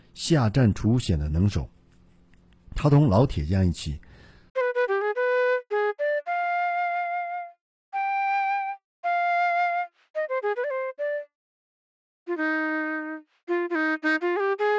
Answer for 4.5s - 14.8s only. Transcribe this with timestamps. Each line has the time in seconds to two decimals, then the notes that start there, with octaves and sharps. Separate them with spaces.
4.56 C5
4.61 B4
4.75 B4
4.88 G4
5.01 G#4
5.16 B4
5.71 G#4
5.99 D5
6.27 F5
7.93 G5
9.04 F5
10.15 D#5
10.29 C5
10.43 G#4
10.56 B4
10.64 D5
10.71 C5
10.98 D5
12.27 F4
12.37 D#4
13.48 F4
13.70 F4
13.75 D#4
14.03 D#4
14.22 F4
14.36 G#4
14.40 G4
14.59 G#4